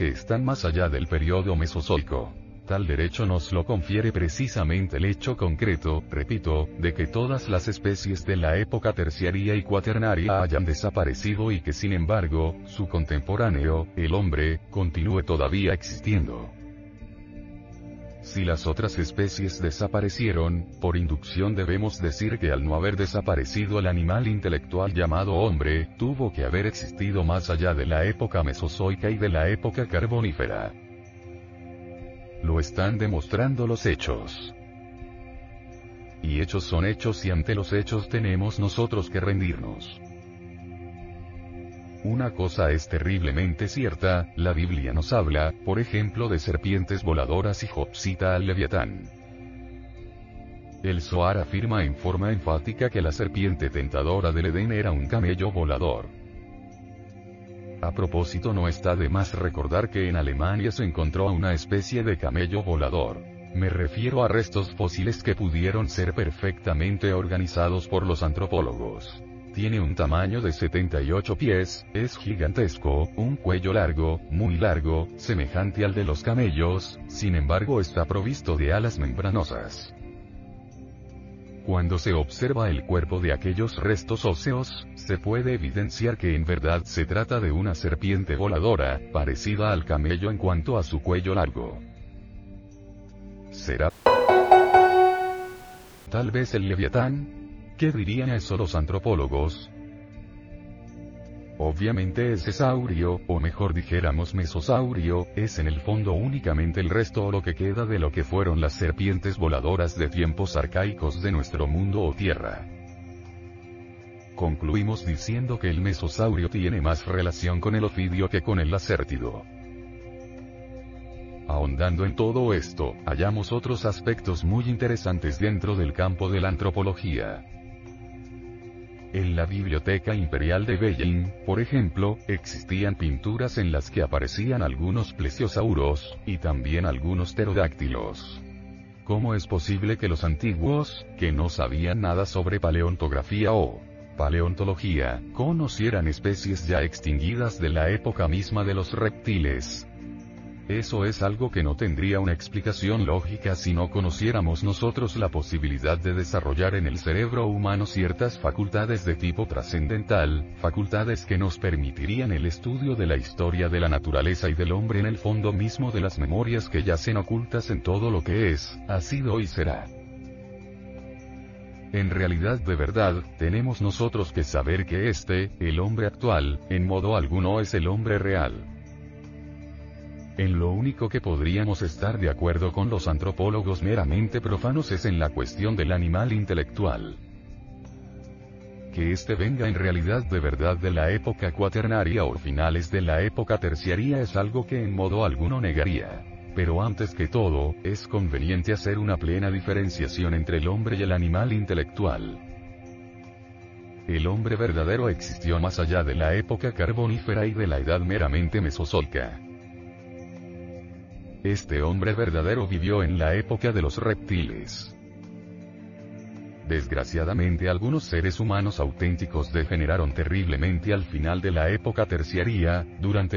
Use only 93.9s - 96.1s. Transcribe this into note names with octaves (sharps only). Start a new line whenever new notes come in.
B4 B5
F#4 F#5
F#4 F#5
F#4 F#5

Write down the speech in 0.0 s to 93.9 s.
que están más allá del periodo mesozoico. Tal derecho nos lo confiere precisamente el hecho concreto, repito, de que todas las especies de la época terciaria y cuaternaria hayan desaparecido y que sin embargo, su contemporáneo, el hombre, continúe todavía existiendo. Si las otras especies desaparecieron, por inducción debemos decir que al no haber desaparecido el animal intelectual llamado hombre, tuvo que haber existido más allá de la época mesozoica y de la época carbonífera. Lo están demostrando los hechos. Y hechos son hechos y ante los hechos tenemos nosotros que rendirnos. Una cosa es terriblemente cierta, la Biblia nos habla, por ejemplo, de serpientes voladoras y Job cita al Leviatán. El Zohar afirma en forma enfática que la serpiente tentadora del Edén era un camello volador. A propósito no está de más recordar que en Alemania se encontró a una especie de camello volador. Me refiero a restos fósiles que pudieron ser perfectamente organizados por los antropólogos tiene un tamaño de 78 pies, es gigantesco, un cuello largo, muy largo, semejante al de los camellos, sin embargo está provisto de alas membranosas. Cuando se observa el cuerpo de aquellos restos óseos, se puede evidenciar que en verdad se trata de una serpiente voladora, parecida al camello en cuanto a su cuello largo. ¿Será